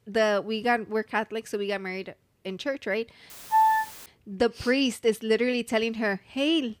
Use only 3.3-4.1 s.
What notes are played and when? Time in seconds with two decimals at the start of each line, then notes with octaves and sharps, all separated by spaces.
3.51 A5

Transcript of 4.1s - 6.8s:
The priest is literally telling her, "Hey,